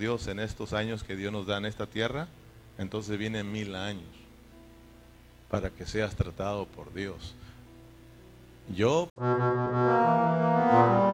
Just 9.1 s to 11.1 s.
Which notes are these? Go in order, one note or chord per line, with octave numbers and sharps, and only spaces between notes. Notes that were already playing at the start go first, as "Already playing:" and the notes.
B2
B2
B2
B2
A#3
E3
E3
A#3
B3
A#2
G3